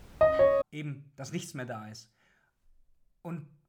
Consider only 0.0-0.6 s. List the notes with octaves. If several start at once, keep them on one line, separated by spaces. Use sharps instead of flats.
D#5
C#5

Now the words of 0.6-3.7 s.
eben, dass nichts mehr da ist. Und